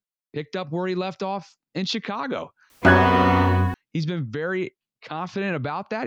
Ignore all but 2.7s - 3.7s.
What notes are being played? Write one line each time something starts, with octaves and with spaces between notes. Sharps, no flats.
C2 F#2 B3 C4 F#4 F#6 G#6